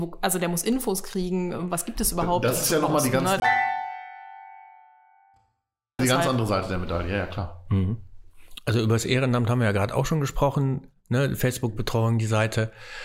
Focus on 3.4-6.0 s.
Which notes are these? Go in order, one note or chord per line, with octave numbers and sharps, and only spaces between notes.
F#5 G5 A5 A6 B6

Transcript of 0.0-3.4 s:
Wo, also der muss Infos kriegen. Was gibt es überhaupt? Das ist ja nochmal die ganz, ne?